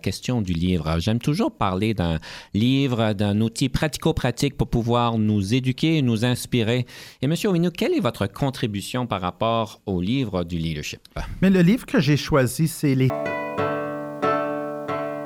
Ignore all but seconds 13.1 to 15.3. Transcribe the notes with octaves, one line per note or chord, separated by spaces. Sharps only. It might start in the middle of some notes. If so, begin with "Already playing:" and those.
Already playing: D3 A3
B4
D3 A3
D3 A3 A4
D3 A3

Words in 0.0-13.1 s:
question du livre. J'aime toujours parler d'un livre, d'un outil pratico-pratique pour pouvoir nous éduquer, nous inspirer. Et M. Ominouk, quelle est votre contribution par rapport au livre du leadership? Mais le livre que j'ai choisi, c'est Les